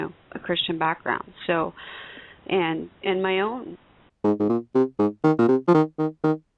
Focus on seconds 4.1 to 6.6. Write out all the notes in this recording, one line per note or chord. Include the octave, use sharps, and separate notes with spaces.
G#2
G#2
A#2
C3
G#2
D#3
A#2
C3
F3
D#3
D#3
D#3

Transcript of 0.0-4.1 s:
know a Christian background. So, and and my own